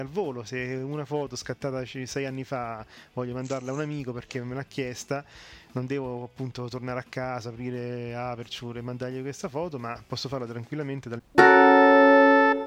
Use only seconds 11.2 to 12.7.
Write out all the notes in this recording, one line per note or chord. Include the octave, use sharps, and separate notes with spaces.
C#4 F#4 A4 A#4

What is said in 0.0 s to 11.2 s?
al volo. Se una foto scattata sei anni fa voglio mandarla a un amico perché me l'ha chiesta non devo appunto tornare a casa aprire Aperture e mandargli questa foto ma posso farla tranquillamente dal